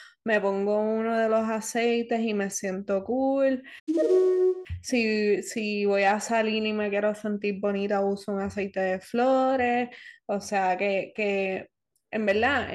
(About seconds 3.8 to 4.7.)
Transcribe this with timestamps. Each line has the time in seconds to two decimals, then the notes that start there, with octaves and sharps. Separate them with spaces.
3.88 D#4
3.93 E4
3.98 D#5
4.03 A#4
4.08 F#4